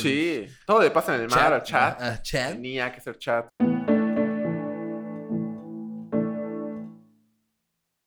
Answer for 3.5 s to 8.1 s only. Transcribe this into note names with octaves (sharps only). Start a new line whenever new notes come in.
A2 E3 B3
A3 D4
A3 D4
A2 E3
A2 E3
A2 E3 A3 D4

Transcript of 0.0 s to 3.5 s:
Sí. Todo le pasa en el mar, al chat. A, a chat. Tenía que ser chat.